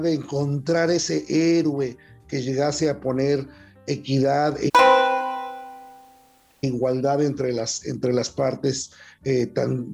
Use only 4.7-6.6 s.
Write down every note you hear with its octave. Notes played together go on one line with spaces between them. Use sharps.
C4 B4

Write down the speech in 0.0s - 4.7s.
de encontrar ese héroe que llegase a poner equidad e